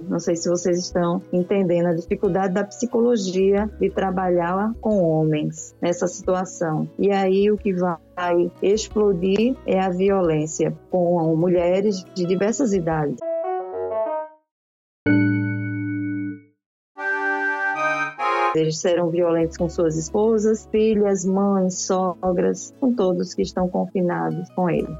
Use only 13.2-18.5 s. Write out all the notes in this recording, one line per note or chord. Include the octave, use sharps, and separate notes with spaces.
E4
F#4
F#3
F#2
A3
D#4
A2 G3 D4 A4 F#6 C#7
D4 G4
D3 D#4 G5 D#6
C4 F4 G#4 A#4 C#5 G#5